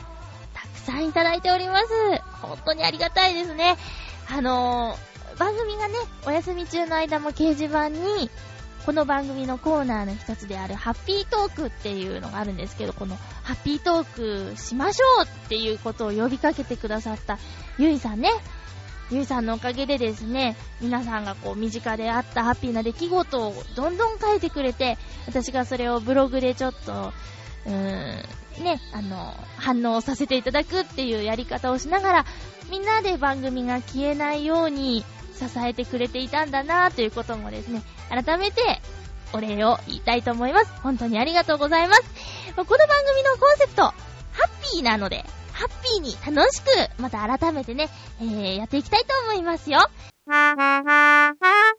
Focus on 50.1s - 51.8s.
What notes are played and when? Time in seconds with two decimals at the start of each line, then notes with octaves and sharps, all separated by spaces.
50.30 D4
50.58 C#4
50.86 D4
51.43 F#4
51.53 G#4
51.62 A4